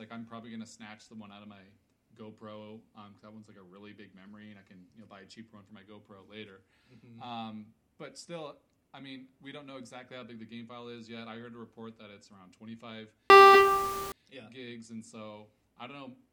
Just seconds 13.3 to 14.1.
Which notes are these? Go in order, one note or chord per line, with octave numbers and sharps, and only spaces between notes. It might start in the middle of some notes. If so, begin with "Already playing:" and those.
Already playing: G4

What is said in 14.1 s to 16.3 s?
yeah. gigs, and so I don't know.